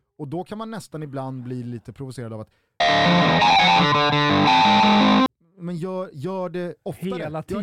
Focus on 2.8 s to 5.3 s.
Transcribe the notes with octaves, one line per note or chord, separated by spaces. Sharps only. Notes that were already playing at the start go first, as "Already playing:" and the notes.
Already playing: D#5 F5
D3
F3
E2
E2 G#5 A#5
G5 A5
F3 F#5 G#5
G5 A5
D3
D3
D3
G2
C4 G5 A5
G#3
G#3
C4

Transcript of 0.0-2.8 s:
Och då kan man nästan ibland bli lite provocerad av att